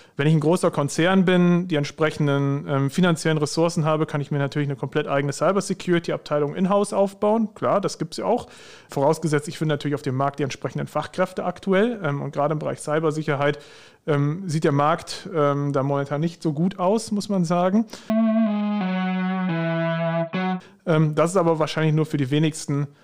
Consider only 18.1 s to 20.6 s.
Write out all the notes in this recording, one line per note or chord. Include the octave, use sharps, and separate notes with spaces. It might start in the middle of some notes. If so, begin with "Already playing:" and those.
Already playing: A3
G#3
F#3
E3
F#3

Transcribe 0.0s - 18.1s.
wenn ich ein großer Konzern bin, die entsprechenden ähm, finanziellen Ressourcen habe, kann ich mir natürlich eine komplett eigene Cybersecurity-Abteilung in-house aufbauen. Klar, das gibt es ja auch. Vorausgesetzt, ich finde natürlich auf dem Markt die entsprechenden Fachkräfte aktuell. Ähm, und gerade im Bereich Cybersicherheit ähm, sieht der Markt ähm, da momentan nicht so gut aus, muss man sagen.